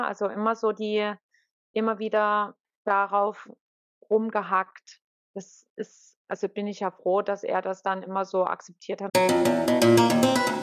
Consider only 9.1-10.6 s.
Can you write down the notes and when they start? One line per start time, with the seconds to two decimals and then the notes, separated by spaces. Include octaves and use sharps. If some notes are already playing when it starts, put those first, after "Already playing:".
9.15 F#3
9.29 F2
9.45 E2
9.68 B2
9.82 A#2
9.97 A#3
10.10 D#2
10.23 C4
10.35 B4
10.47 D2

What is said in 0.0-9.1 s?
Also immer so die, immer wieder darauf rumgehackt. Das ist, also bin ich ja froh, dass er das dann immer so akzeptiert hat